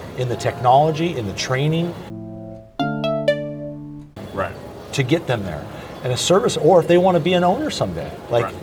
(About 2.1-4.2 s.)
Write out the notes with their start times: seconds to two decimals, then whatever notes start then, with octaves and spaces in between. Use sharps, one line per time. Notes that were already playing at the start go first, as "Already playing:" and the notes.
Already playing: A2 F3
2.79 D3 A3 D4 F5
3.04 E5
3.28 D5